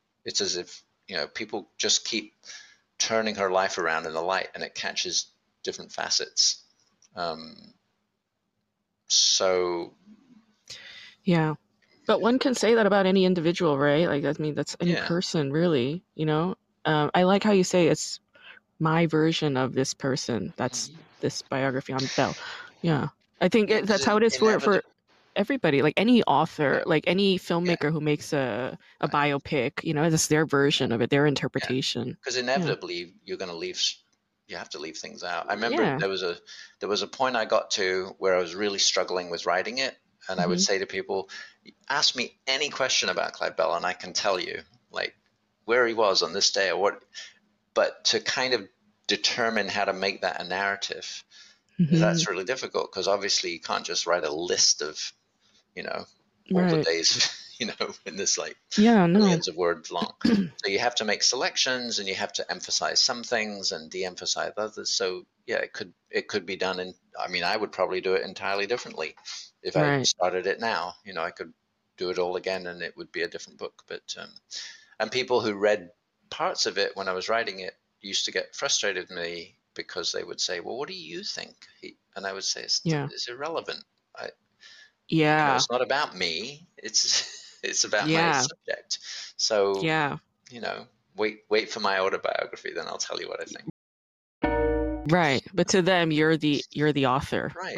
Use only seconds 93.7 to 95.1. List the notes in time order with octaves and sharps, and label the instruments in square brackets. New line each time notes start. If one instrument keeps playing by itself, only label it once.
[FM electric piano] A1 D4 [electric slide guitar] D#4 D5 F#5 [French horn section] A#4